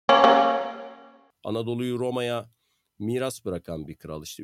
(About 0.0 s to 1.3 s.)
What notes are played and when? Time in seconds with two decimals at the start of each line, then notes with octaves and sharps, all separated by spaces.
0.09 A#3 C#4
0.24 A#3 C#4